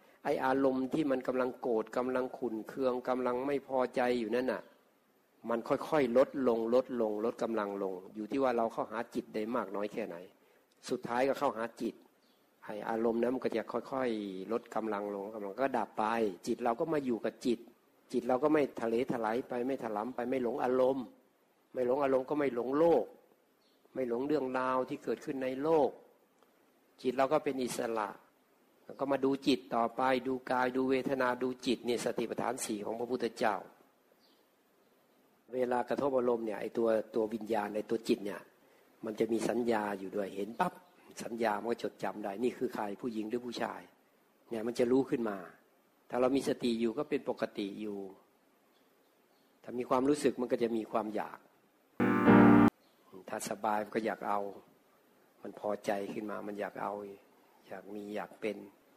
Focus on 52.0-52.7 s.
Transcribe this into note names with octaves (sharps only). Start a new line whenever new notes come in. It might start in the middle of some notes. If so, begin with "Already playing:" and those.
Already playing: A#2 G3 B3 D4
A#1 A#2 G3 A#3 D4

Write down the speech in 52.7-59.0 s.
ถ้าสบายมันก็อยากเอามันพอใจขึ้นมามันอยากเอาอยากมีอยากเป็น